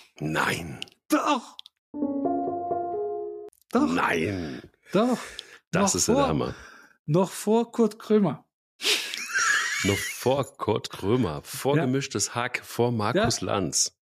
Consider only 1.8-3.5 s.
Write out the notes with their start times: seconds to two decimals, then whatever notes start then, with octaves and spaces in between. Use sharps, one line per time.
1.94 D4
2.02 C#4
2.25 F4
2.47 F4
2.71 F4
2.93 G#4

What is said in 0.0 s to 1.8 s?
Nein. Doch,